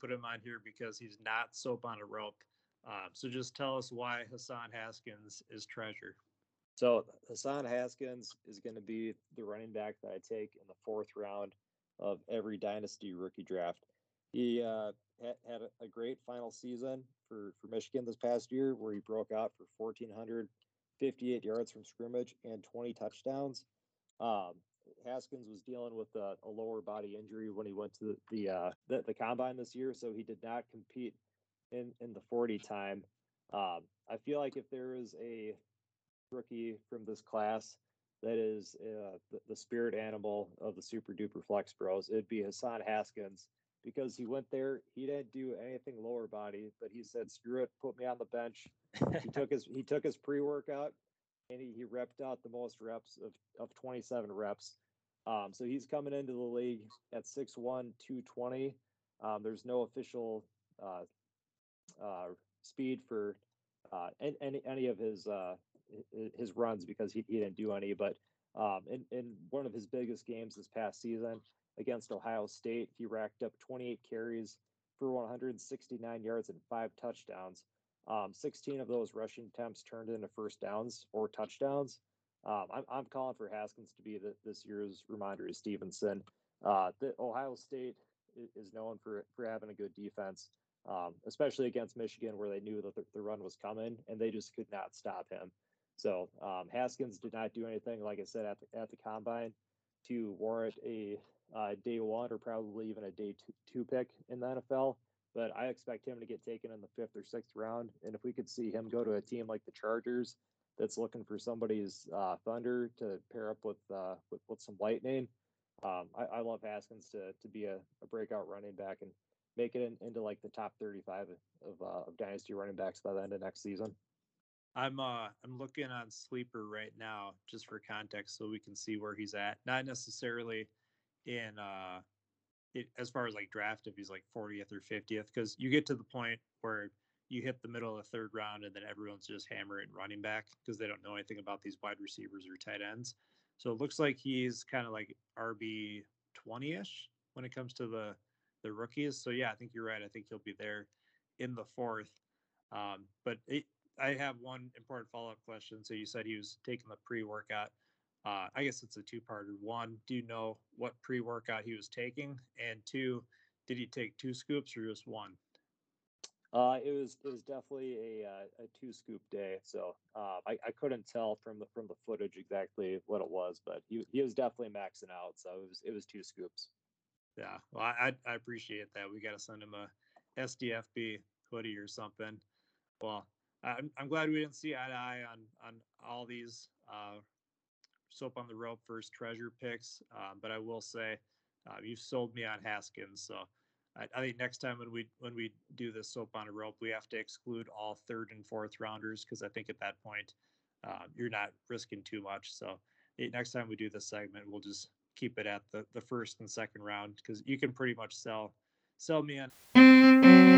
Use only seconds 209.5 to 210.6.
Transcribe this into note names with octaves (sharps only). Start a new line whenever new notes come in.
C4
F#3 C4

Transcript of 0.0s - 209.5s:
put him on here because he's not soap on a rope. Um, so just tell us why Hassan Haskins is treasure. So Hassan Haskins is going to be the running back that I take in the fourth round of every dynasty rookie draft. He uh, had, had a great final season for, for Michigan this past year, where he broke out for 1,458 yards from scrimmage and 20 touchdowns. Um, Haskins was dealing with a, a, lower body injury when he went to the the, uh, the, the combine this year, so he did not compete in in the 40 time. Um, I feel like if there is a rookie from this class that is uh, the, the, spirit animal of the super duper flex bros. It'd be Hassan Haskins because he went there. He didn't do anything lower body, but he said, "Screw it, put me on the bench." he took his he took his pre workout and he, he repped out the most reps of of 27 reps. Um, so he's coming into the league at 6'1", 220. Um, there's no official uh, uh, speed for uh, any any of his uh, his runs because he, he didn't do any. But um, in, in one of his biggest games this past season against Ohio State, he racked up 28 carries for 169 yards and five touchdowns. Um, 16 of those rushing attempts turned into first downs or touchdowns. Um, I'm, I'm calling for Haskins to be the, this year's Rhamondre Stevenson. Uh, the Ohio State is known for for having a good defense, um, especially against Michigan, where they knew that the, the, run was coming and they just could not stop him. So um, Haskins did not do anything, like I said, at the, at the combine to warrant a uh, day one or probably even a day two, two pick in the NFL. But I expect him to get taken in the fifth or sixth round. And if we could see him go to a team like the Chargers that's looking for somebody's uh, thunder to pair up with, uh, with, with some lightning, um, I, I, love Haskins to to be a, a breakout running back and make it in, into like the top 35 of, uh, of dynasty running backs by the end of next season. I'm uh I'm looking on sleeper right now just for context so we can see where he's at. Not necessarily in uh it, as far as like draft if he's like 40th or 50th because you get to the point where you hit the middle of the third round and then everyone's just hammering running back because they don't know anything about these wide receivers or tight ends. So it looks like he's kind of like RB 20ish when it comes to the the rookies. So yeah, I think you're right. I think he'll be there in the fourth. Um, but it, I have one important follow up question. So you said he was taking the pre workout. Uh, I guess it's a two parter. One, do you know what pre workout he was taking? And two, did he take two scoops or just one? Uh, it was it was definitely a uh, a two scoop day. So uh, I I couldn't tell from the from the footage exactly what it was, but he he was definitely maxing out. So it was it was two scoops. Yeah, well, I I appreciate that. We got to send him a SDFB hoodie or something. Well, I'm, I'm glad we didn't see eye to eye on on all these uh, soap on the rope first treasure picks. Um, but I will say, uh, you've sold me on Haskins. So I, I, think next time when we when we do this soap on a rope, we have to exclude all third and fourth rounders because I think at that point uh, you're not risking too much. So next time we do this segment, we'll just keep it at the the first and second round because you can pretty much sell sell me on